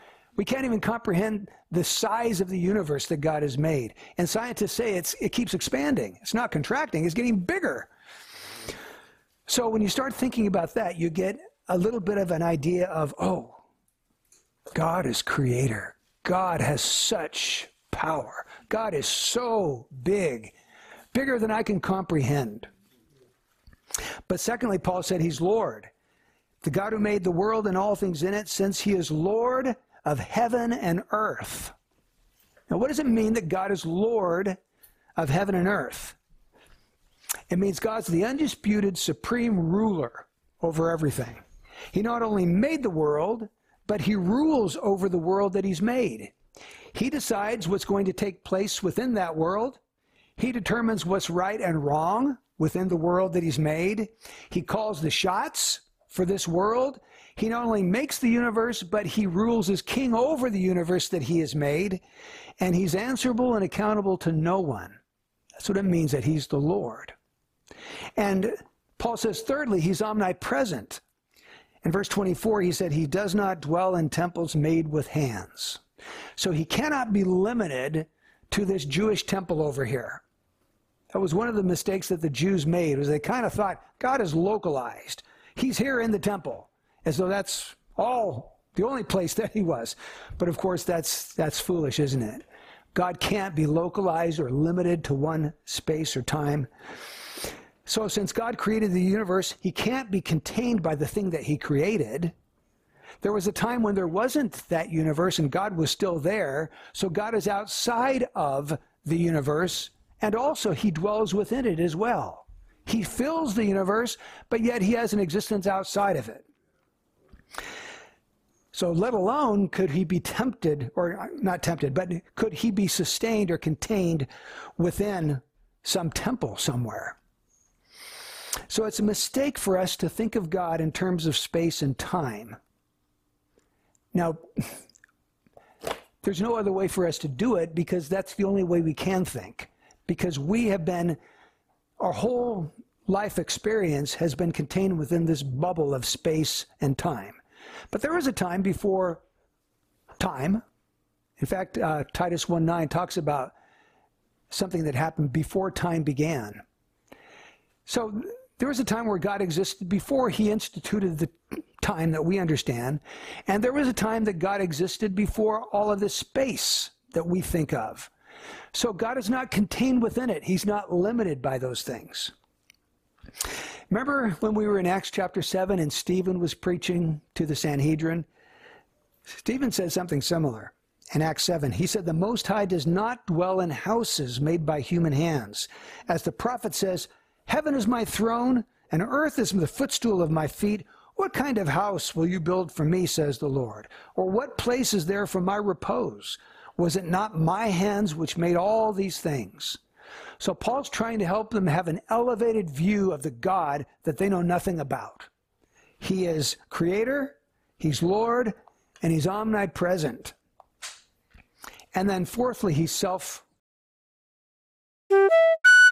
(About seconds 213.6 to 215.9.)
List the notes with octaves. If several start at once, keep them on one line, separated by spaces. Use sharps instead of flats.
G4
E5
F#6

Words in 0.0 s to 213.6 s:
We can't even comprehend the size of the universe that God has made. And scientists say it's, it keeps expanding. It's not contracting, it's getting bigger. So when you start thinking about that, you get a little bit of an idea of, oh, God is creator. God has such power. God is so big, bigger than I can comprehend. But secondly, Paul said he's Lord, the God who made the world and all things in it, since he is Lord of heaven and earth. Now, what does it mean that God is Lord of heaven and earth? It means God's the undisputed supreme ruler over everything. He not only made the world, but he rules over the world that he's made. He decides what's going to take place within that world. He determines what's right and wrong within the world that he's made. He calls the shots for this world. He not only makes the universe, but he rules as king over the universe that he has made. And he's answerable and accountable to no one. That's what it means that he's the Lord. And Paul says, thirdly, he's omnipresent. In verse 24, he said, He does not dwell in temples made with hands. So he cannot be limited to this Jewish temple over here. That was one of the mistakes that the Jews made was they kind of thought God is localized. He's here in the temple, as though that's all the only place that he was. But of course that's that's foolish, isn't it? God can't be localized or limited to one space or time. So since God created the universe, he can't be contained by the thing that he created. There was a time when there wasn't that universe and God was still there. So God is outside of the universe and also he dwells within it as well. He fills the universe, but yet he has an existence outside of it. So, let alone could he be tempted, or uh, not tempted, but could he be sustained or contained within some temple somewhere? So, it's a mistake for us to think of God in terms of space and time. Now, there's no other way for us to do it because that's the only way we can think. Because we have been, our whole life experience has been contained within this bubble of space and time. But there was a time before time. In fact, uh, Titus 1.9 talks about something that happened before time began. So there was a time where God existed before he instituted the time that we understand. And there was a time that God existed before all of this space that we think of. So God is not contained within it, He's not limited by those things. Remember when we were in Acts chapter 7 and Stephen was preaching to the Sanhedrin? Stephen said something similar in Acts 7. He said, The Most High does not dwell in houses made by human hands. As the prophet says, Heaven is my throne, and earth is the footstool of my feet. What kind of house will you build for me, says the Lord? Or what place is there for my repose? Was it not my hands which made all these things? So Paul's trying to help them have an elevated view of the God that they know nothing about. He is creator, he's Lord, and he's omnipresent. And then fourthly, he's self,